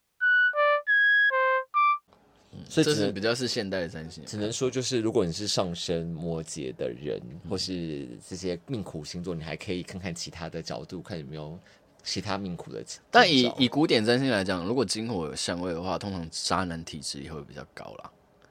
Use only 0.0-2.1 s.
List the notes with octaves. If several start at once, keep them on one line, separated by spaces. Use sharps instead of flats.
F#6
D5
G#6
C5
D6